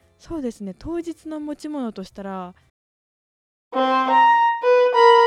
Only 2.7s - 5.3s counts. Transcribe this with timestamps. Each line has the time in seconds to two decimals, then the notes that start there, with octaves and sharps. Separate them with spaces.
3.74 C4 C5
4.10 A#5
4.63 B4
4.94 A#4 B5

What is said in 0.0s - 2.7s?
そうですね。当日の持ち物としたら